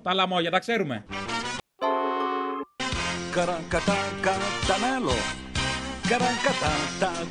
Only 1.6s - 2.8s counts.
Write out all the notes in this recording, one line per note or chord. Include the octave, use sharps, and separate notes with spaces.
C#4 F#4 G#4 A4 C5 E5 A5 C6
D6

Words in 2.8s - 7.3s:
Καρακατά κατανάλο. Καρακατά τα